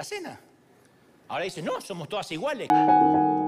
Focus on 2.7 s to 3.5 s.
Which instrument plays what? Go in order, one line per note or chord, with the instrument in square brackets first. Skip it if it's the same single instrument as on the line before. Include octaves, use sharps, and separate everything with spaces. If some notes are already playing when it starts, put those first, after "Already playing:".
Already playing: [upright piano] D#3 F#5 G#5
F#5 G#5
D#3
F#5 G#5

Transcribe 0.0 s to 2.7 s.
cena. Ahora dicen, no, somos todas iguales.